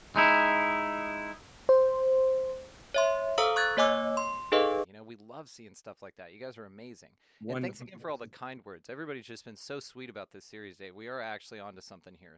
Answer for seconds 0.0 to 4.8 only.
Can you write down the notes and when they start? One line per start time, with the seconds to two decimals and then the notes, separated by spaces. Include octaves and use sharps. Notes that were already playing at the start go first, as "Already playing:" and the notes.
0.16 G#3 D#4 E4
1.69 C5
2.94 C#5 E5 C6
3.38 A4 C5 F5 A#5 D#6 E6
3.56 C#6 F#6 G#6 A6
3.77 A#3 C#5 D#5 G#5 D6 E6
4.17 C6
4.52 D#4 G#4 A4 B4 D#5 F5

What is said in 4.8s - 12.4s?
You know we love seeing stuff like that. You guys are amazing. And thanks again for all the kind words. Everybody's just been so sweet about this series dave. We are actually onto something here.